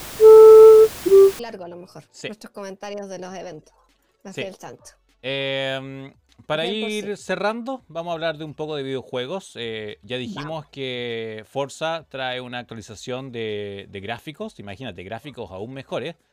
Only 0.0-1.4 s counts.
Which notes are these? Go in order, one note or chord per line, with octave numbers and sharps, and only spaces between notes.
A4
F4
G4